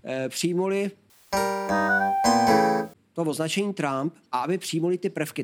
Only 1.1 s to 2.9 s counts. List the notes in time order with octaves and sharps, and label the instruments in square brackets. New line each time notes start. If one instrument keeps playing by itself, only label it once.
[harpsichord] G3 A#4
[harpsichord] G2 [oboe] D#4
[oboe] F#5
G5
[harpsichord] A#2 B3 C6
C#3 E3 A3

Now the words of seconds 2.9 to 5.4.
to označení Trump a aby přijmuli ty prvky.